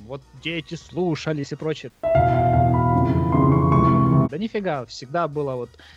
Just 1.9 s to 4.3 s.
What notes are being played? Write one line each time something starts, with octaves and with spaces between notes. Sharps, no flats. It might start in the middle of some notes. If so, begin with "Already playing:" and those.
E5
E2 B2 F5
F5
E2 B2 F5
B5
F2 C#3 E3
F2 C#3 E3 C6
C#6
C#2 C3 E3 C#6
C3 E3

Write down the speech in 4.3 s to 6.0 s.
Да нифига, всегда было вот